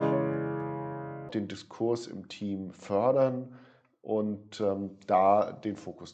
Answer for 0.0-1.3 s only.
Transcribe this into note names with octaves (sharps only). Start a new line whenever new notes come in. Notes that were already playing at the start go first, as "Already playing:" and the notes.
Already playing: C#3 E3 G#3 D5
C#5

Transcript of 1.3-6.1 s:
den Diskurs im Team fördern und ähm, da den Fokus